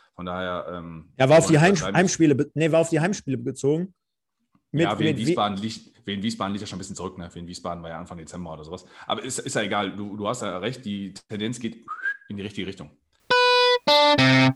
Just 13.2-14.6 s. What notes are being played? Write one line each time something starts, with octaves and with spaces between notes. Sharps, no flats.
B4
D4
C3